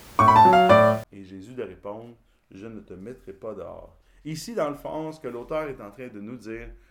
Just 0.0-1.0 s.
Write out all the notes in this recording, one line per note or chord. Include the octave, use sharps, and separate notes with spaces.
A2 C#6
B5
A5
F#3
F5
A2 D5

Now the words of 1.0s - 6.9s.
Et Jésus de répondre, je ne te mettrai pas dehors. Ici, dans le fond, ce que l'auteur est en train de nous dire,